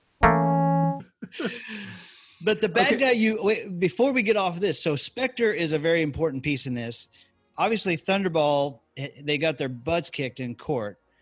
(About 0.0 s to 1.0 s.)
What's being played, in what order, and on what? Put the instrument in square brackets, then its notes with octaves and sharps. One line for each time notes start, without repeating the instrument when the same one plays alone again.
[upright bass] E3 [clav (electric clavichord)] A3 A#3 [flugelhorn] C#4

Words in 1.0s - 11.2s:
But the bad Okay. guy, you wait, before we get off this, so Spectre is a very important piece in this. Obviously, Thunderball, eh, they got their butts kicked in court.